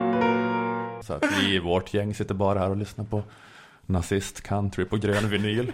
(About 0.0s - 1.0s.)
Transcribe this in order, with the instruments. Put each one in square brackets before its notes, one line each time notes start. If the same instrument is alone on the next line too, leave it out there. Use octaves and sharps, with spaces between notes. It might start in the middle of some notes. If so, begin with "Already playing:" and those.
Already playing: [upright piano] A#2 F#3 A#3
B4
A#4